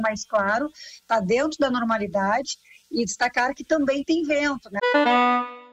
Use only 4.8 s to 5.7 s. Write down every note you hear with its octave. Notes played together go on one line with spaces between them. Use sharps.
B4
D4
B3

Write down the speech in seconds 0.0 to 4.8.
mais claro, está dentro da normalidade e destacar que também tem vento, né?